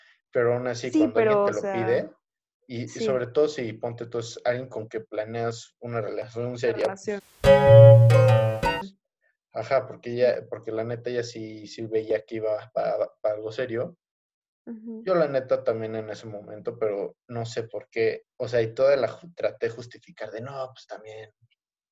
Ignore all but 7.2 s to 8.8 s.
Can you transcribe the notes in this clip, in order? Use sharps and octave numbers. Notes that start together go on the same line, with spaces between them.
C#3 G3 C#4
A#2
D#3 C5
A2
E3 D4 A#5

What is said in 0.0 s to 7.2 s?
pero aún así Sí, cuando alguien te lo sea, pide, y, sobre todo si ponte tú es alguien con que planeas una relación la seria, relación.